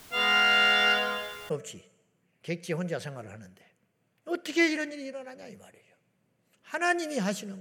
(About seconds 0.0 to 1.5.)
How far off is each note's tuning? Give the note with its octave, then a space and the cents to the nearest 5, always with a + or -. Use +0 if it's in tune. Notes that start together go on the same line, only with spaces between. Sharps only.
G#3 +0 B3 +0 F5 +0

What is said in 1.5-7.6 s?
없지. 객지 혼자 생활을 하는데 어떻게 이런 일이 일어나냐 이 말이에요. 하나님이 하시는